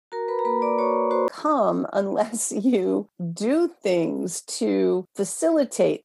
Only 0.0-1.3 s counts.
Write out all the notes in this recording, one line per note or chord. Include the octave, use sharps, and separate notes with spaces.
F#4 A#4 A#5
B4 B5
A#5
A#3 B4 B5
D5 D6
F#4 C#5 C#6
F#4 C5 C6